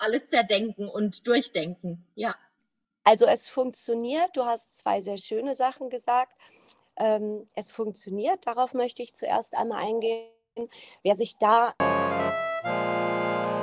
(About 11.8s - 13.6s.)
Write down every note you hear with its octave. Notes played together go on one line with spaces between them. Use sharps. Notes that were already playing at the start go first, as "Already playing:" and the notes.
Already playing: F#2 C#3 F3 G#3 C#5
F5
E5
A#2 F3 G#3 F5